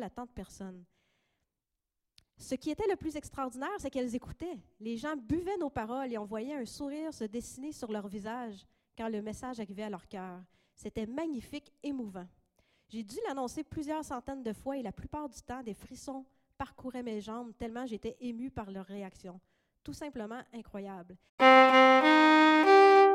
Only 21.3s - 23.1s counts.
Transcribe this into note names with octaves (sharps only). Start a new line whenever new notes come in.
C4
C4
D#4
G4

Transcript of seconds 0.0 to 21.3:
à tant de personnes. Ce qui était le plus extraordinaire, c'est qu'elles écoutaient. Les gens buvaient nos paroles et on voyait un sourire se dessiner sur leur visage quand le message arrivait à leur cœur. C'était magnifique, émouvant. J'ai dû l'annoncer plusieurs centaines de fois et la plupart du temps, des frissons parcouraient mes jambes tellement j'étais émue par leur réaction tout simplement incroyable.